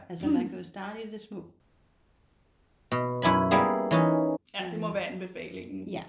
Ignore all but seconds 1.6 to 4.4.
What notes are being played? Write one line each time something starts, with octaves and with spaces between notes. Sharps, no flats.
B2
F#2 E4 G#5 B5
G3 A#3 B3 E4 G#4
E3 C#4 D#4